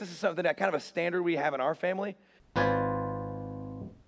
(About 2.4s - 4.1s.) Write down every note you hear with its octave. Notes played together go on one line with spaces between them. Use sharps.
G#1 F4 B4 C5 D5 G#5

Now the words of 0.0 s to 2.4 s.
This is something that kind of a standard we have in our family.